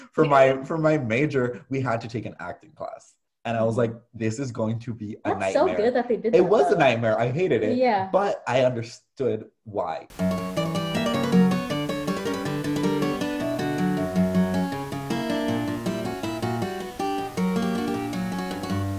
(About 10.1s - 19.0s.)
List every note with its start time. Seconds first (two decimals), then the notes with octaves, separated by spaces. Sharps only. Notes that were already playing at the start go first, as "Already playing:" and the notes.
10.19 F#2
10.31 C#5
10.38 F#2
10.57 E3 D5
10.65 C#5
10.75 G3 D5
10.95 A#3 E5
11.06 D5
11.14 C#3 C#5
11.23 B4
11.32 F#3 A#4
11.51 B3 C#5
11.70 D3 D5
11.89 D3 C#5
12.07 G3 C#5
12.17 B4
12.25 C#4 A#4
12.34 B4
12.45 D3 B4
12.64 D3
12.76 B4
12.83 G3 A#4
13.02 B3 C#5
13.21 D4 B4
13.40 B2 E4
13.59 D3 F#4
13.78 F#3
13.97 F#2
14.16 F#2
14.35 F#3
14.54 C#4
14.72 C#3
14.92 C#3
15.10 A#3 E4
15.30 D4
15.48 A#2
15.67 A#2
15.86 G3 E4
16.05 C#4 F#4
16.23 A#2 E4
16.42 A#2 F#4
16.62 G3 F#4
16.80 B3
16.99 D4 G4
17.18 B2
17.37 F#3 A#4
17.56 A#3
17.62 G4
17.75 D4 F#4
17.88 G4
17.94 A#2
18.13 F#3 F#4
18.32 C#4
18.38 F#4
18.51 G2
18.63 F#4
18.70 G2